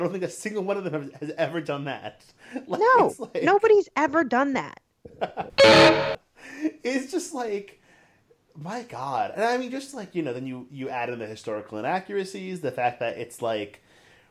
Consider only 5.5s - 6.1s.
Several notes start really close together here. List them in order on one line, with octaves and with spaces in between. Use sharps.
C#5 A4 E4 D#5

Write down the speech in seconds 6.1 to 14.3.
it's just like my god and i mean just like you know then you you add in the historical inaccuracies the fact that it's like